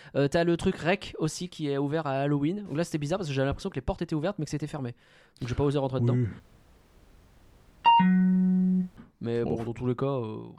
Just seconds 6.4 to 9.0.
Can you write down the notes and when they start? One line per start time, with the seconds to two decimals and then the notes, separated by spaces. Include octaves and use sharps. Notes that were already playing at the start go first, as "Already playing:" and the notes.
7.86 A#5
8.00 F#3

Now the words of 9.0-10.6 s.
Mais bon, Oh. dans tous les cas, euh,